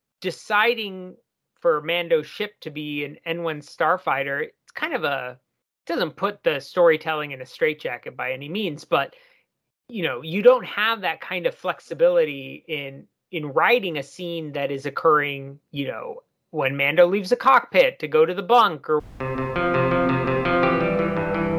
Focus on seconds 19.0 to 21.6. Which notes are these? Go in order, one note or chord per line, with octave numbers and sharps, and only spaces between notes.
C3
C3
F3
C3
F3
C3
C3
F3
E3 G4
G3
E3
G2
E3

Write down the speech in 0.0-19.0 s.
deciding for Mando's ship to be an N1 starfighter, it's kind of a doesn't put the storytelling in a straitjacket by any means, but you know you don't have that kind of flexibility in in writing a scene that is occurring you know when mando leaves the cockpit to go to the bunk or